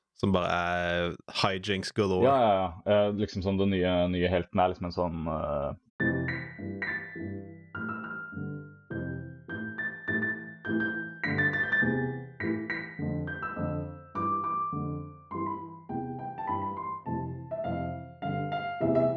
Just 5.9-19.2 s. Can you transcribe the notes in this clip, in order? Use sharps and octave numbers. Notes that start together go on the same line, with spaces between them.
F2 C3 E3 A6
B6
G2 E3
B6
A6
G2 E3
A2 E3 F6
E6
F6
G2 D3
F2 C3 E3 G6
A2 E3 G6
A6
A2 E3 A6
A6
A2 E3 G6
G6
G2 D3 B6
A6
A6
G6
A6
E2 C3 E3
A2 E3 B6
B6
F2 D3
G6
E6
F2 D3
G2 E3 D6
D6
F2 D3
G2 E3 C6
B5
E2 C3 E3 G5
G5
A5
G2 E3 B5
B5
C6
F2 C3 E3 A5
E5
F2 C3 E3 F5
G2 D3 F5
F5
E2 C3 E3 E5
E5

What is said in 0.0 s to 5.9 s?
som bare er hijinks galore ja, ja, ja. Uh, liksom sånn Den nye, nye helten er liksom en sånn uh,